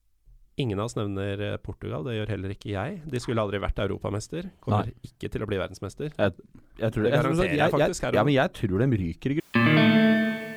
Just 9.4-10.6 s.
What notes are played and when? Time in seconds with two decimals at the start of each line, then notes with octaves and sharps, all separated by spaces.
9.55 A#2
9.66 D#3
9.77 A3